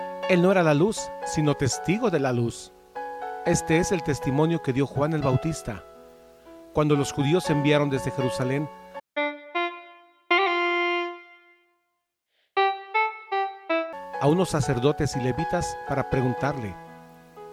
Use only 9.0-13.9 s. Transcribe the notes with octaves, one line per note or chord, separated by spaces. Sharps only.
D4
F4
F4
G4
F4
G4
A4
G4
E4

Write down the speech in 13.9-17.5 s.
a unos sacerdotes y levitas para preguntarle,